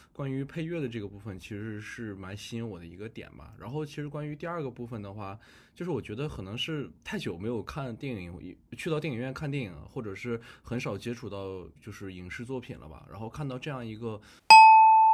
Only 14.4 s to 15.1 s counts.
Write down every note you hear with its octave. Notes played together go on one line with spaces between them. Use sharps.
A5